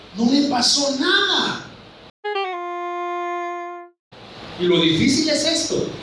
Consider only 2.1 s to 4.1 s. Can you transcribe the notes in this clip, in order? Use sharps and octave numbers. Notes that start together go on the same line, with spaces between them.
G#4
G4
F#4
F4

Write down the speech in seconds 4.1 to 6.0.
Y lo difícil es esto,